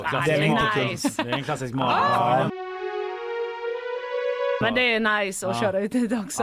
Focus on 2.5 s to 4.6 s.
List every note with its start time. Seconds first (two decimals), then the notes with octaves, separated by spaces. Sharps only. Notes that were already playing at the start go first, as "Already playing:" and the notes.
Already playing: F#4
2.65 G#4
2.97 A#4
3.60 B4
3.91 C#5